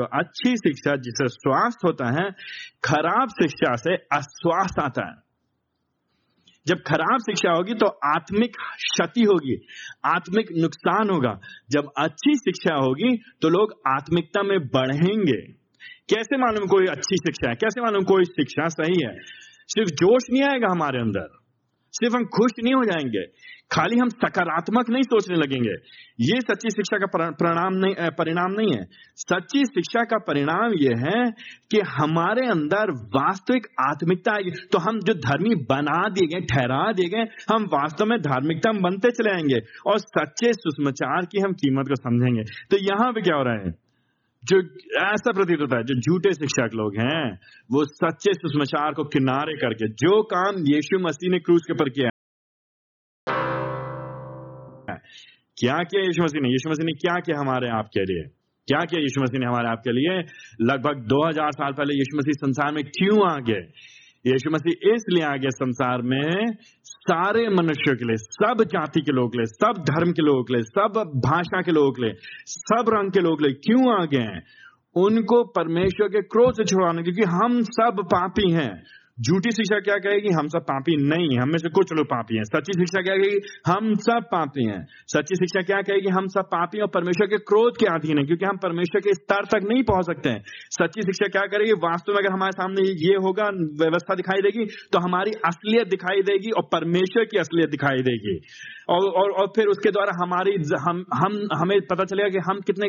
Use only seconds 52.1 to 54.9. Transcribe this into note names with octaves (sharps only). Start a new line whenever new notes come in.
C2 C3 D#3 E3 A3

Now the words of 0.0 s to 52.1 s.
अच्छी शिक्षा जिससे स्वास्थ्य होता है, खराब शिक्षा से अस्वास्थ्य आता है। जब खराब शिक्षा होगी तो आत्मिक क्षति होगी, आत्मिक नुकसान होगा। जब अच्छी शिक्षा होगी तो लोग आत्मिकता में बढ़ेंगे। कैसे मालूम कोई अच्छी शिक्षा है? कैसे मालूम कोई शिक्षा सही है? सिर्फ़ जोश नहीं आएगा हमारे अंदर। सिर्फ़ हम खुश नहीं हो जाएँगे। खाली हम सकारात्मक नहीं सोचने लगेंगे। ये सच्ची शिक्षा का परिणाम नहीं परिणाम नहीं है। सच्ची शिक्षा का परिणाम यह है कि हमारे अंदर वास्तविक आत्मिकता आएगी तो हम जो धर्मी बना दिए गए, ठहरा दिए गए, हम वास्तव में धार्मिकता बनते चले आएँगे और सच्चे सुषमाचार की हम कीमत को समझेंगे। तो यहाँ पे क्या हो रहा है? जो ऐसा प्रतीत होता है, जो झूठे शिक्षक लोग हैं, वो सच्चे सुषमाचार को किनारे करके, जो काम यीशु मसीह ने क्रूज के ऊपर किया